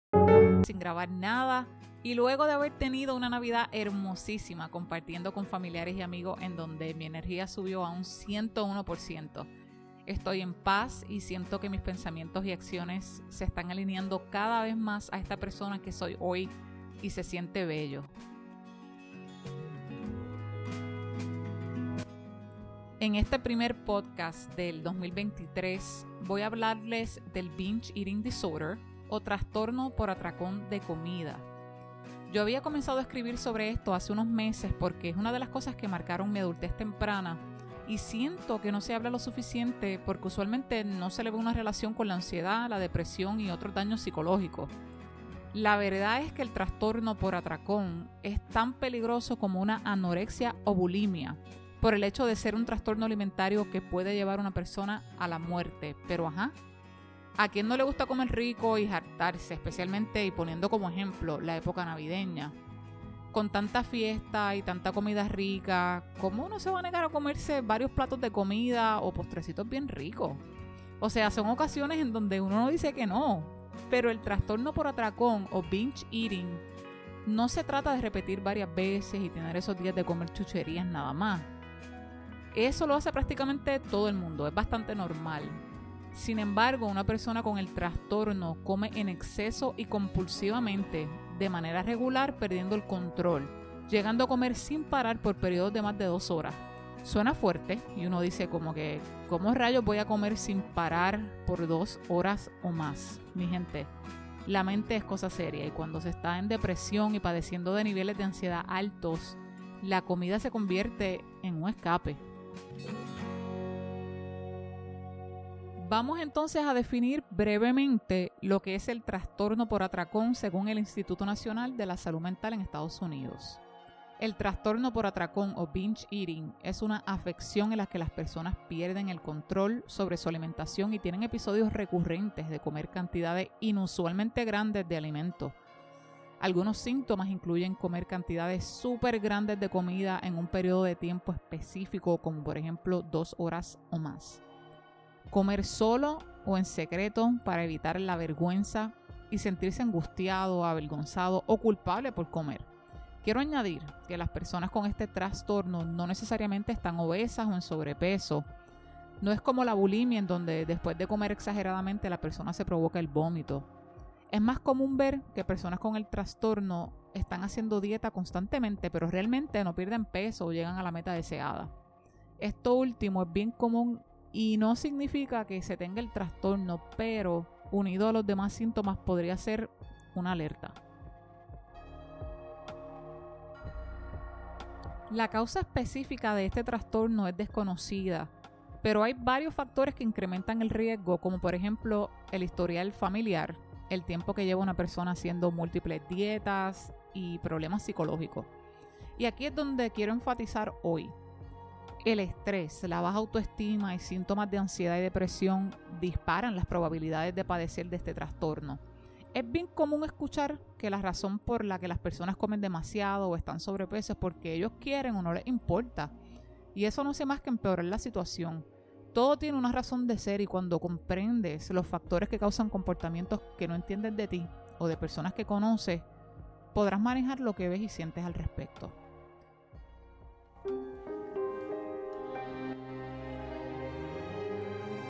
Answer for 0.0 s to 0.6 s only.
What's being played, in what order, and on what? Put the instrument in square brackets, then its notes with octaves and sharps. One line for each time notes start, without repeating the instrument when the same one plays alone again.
[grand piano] F#2 G#4
A4
F#2